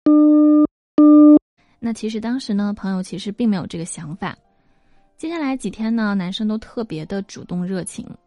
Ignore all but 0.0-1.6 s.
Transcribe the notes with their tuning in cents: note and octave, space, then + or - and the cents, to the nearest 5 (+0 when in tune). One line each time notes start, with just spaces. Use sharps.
D4 +40
D4 +30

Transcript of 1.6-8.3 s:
那其实当时呢，朋友其实并没有这个想法。接下来几天呢，男生都特别的主动热情，